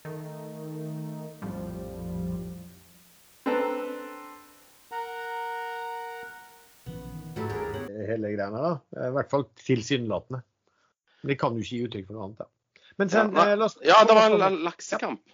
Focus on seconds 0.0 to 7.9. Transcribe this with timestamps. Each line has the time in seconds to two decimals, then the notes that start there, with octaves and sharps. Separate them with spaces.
0.05 D#3 A3 D#4
1.42 A#1 F2 A2 F3 G3
3.46 C4 D4 A4 B4 A#5
4.92 A#4 F#5 A#5
6.86 A#1 C#3 E3 B3
7.15 D#3
7.36 G#2 F#3 G3 A3 E4
7.49 G1 D#2 D4 G4 G#4 A#4
7.74 C3 B3 G4 C#5 F#5